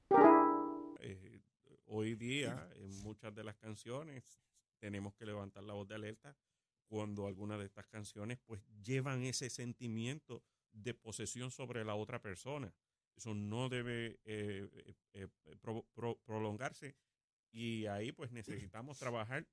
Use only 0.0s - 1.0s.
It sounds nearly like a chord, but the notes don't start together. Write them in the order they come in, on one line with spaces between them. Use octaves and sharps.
G4 A#4 D4 G#4 E4